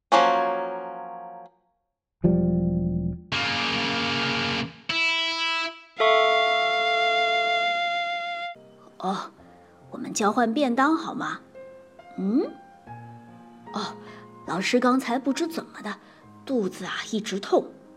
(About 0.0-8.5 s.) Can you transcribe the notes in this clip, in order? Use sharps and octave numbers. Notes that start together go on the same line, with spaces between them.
F3 F#3 A#3 C#4
E1 F3 G3
C#3 A#3
E4
A4 E5 F5 C#6